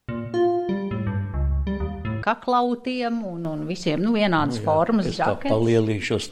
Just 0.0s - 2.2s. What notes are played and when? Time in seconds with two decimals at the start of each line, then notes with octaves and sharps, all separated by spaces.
0.09 A#2
0.34 F4
0.69 G3
0.91 A2
1.07 G2
1.34 C#2
1.67 G3
1.80 D#2
2.05 A2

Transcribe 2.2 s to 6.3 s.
kaklautiem un, un visiem nu, vienādas nu, jā, formas. Es žakets. palielīšos,